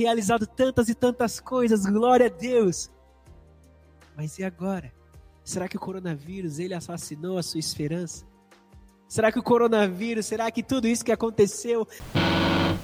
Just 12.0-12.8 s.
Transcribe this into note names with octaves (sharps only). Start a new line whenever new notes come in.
F#2 E3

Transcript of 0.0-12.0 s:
realizado tantas e tantas coisas, glória a Deus. Mas e agora? Será que o coronavírus ele assassinou a sua esperança? Será que o coronavírus, será que tudo isso que aconteceu